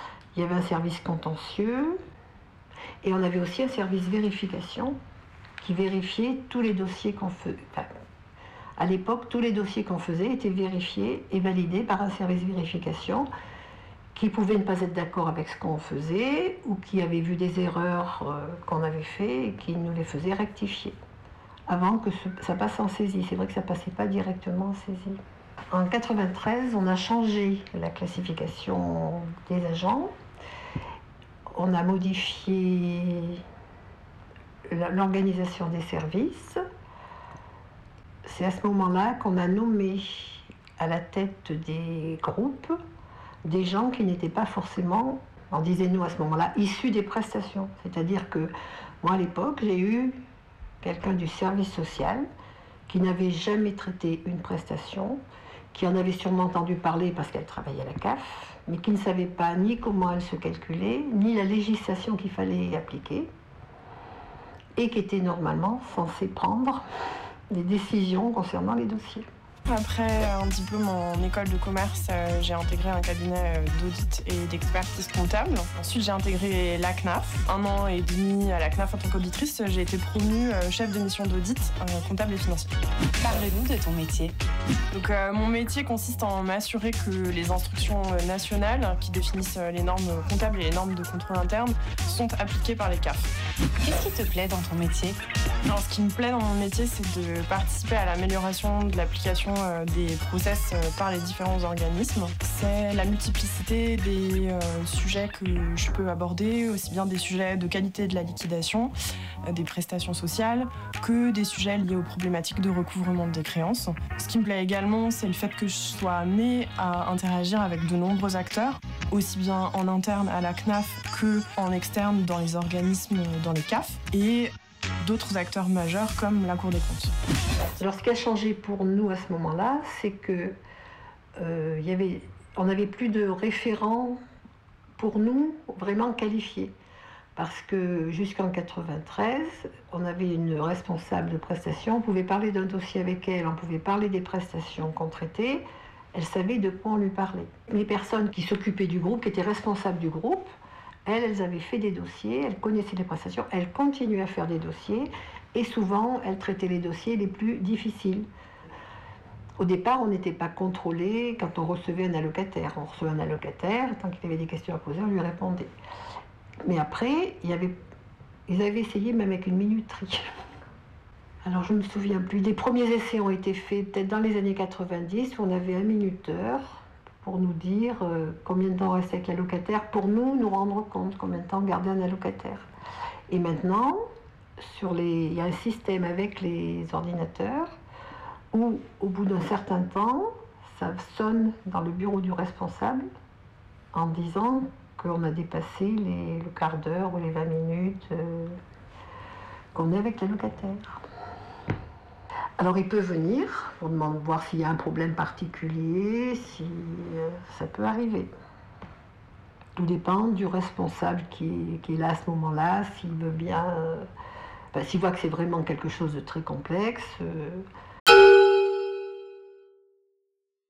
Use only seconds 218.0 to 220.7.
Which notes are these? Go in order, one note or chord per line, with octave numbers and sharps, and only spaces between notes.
G4 A#4 G#5 E6 F#6 G7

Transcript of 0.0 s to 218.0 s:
il y avait un service contentieux et on avait aussi un service vérification qui vérifiait tous les dossiers qu'on faisait. Enfin, à l'époque, tous les dossiers qu'on faisait étaient vérifiés et validés par un service vérification qui pouvait ne pas être d'accord avec ce qu'on faisait ou qui avait vu des erreurs euh, qu'on avait fait et qui nous les faisait rectifier avant que ça passe en saisie. C'est vrai que ça passait pas directement en saisie. En 93, on a changé la classification des agents. On a modifié l'organisation des services. C'est à ce moment-là qu'on a nommé à la tête des groupes des gens qui n'étaient pas forcément, on disait nous à ce moment-là, issus des prestations. C'est-à-dire que moi à l'époque, j'ai eu quelqu'un du service social qui n'avait jamais traité une prestation, qui en avait sûrement entendu parler parce qu'elle travaillait à la CAF, mais qui ne savait pas ni comment elle se calculait, ni la législation qu'il fallait appliquer, et qui était normalement censé prendre des décisions concernant les dossiers. Après un diplôme en école de commerce, euh, j'ai intégré un cabinet euh, d'audit et d'expertise comptable. Ensuite, j'ai intégré la CNAF. Un an et demi à la CNAF en tant qu'auditrice, j'ai été promue euh, chef de mission d'audit comptable et financier. Parle-nous de ton métier. Donc, mon métier consiste en m'assurer que les instructions nationales qui définissent les normes comptables et les normes de contrôle interne sont appliquées par les CAF. Qu'est-ce qui te plaît dans ton métier? Alors, ce qui me plaît dans mon métier, c'est de participer à l'amélioration de l'application euh, des process euh, par les différents organismes. C'est la multiplicité des euh, sujets que je peux aborder, aussi bien des sujets de qualité de la liquidation, des prestations sociales, que des sujets liés aux problématiques de recouvrement des créances. Ce qui me plaît également, c'est le fait que je sois amenée à interagir avec de nombreux acteurs, aussi bien en interne à la CNAF que en externe dans les organismes, dans les CAF. Et d'autres acteurs majeurs comme la Cour des comptes. Alors ce qui a changé pour nous à ce moment-là, c'est que euh, y on n'avait plus de référents pour nous vraiment qualifiés. Parce que jusqu'en 93, on avait une responsable de prestation, on pouvait parler d'un dossier avec elle, on pouvait parler des prestations qu'on traitait, elle savait de quoi on lui parlait. Les personnes qui s'occupaient du groupe, qui étaient responsables du groupe, elles, avaient fait des dossiers, elles connaissaient les prestations, elles continuaient à faire des dossiers et souvent elles traitaient les dossiers les plus difficiles. Au départ, on n'était pas contrôlé quand on recevait un allocataire. On recevait un allocataire, tant qu'il avait des questions à poser, on lui répondait. Mais après, ils avaient essayé même avec une minuterie. Alors je ne me souviens plus. Les premiers essais ont été faits peut-être dans les années 90 où on avait un minuteur pour nous dire euh, combien de temps reste avec l'allocataire, pour nous nous rendre compte combien de temps garder un allocataire. Et maintenant, sur les, il y a un système avec les ordinateurs où au bout d'un certain temps, ça sonne dans le bureau du responsable en disant qu'on a dépassé les, le quart d'heure ou les 20 minutes euh, qu'on est avec l'allocataire. Alors il peut venir pour demander voir s'il y a un problème particulier, si euh, ça peut arriver. Tout dépend du responsable qui, est là à ce moment-là, s'il veut bien, euh, s'il voit que c'est vraiment quelque chose de très complexe, euh,